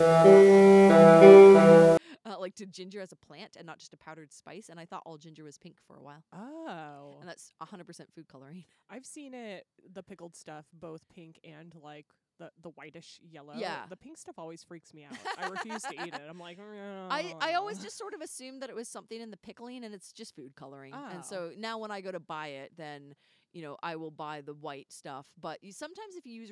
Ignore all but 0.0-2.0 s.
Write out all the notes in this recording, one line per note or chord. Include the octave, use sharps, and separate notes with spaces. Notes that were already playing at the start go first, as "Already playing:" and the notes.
Already playing: E3
G3
E3
G3
E3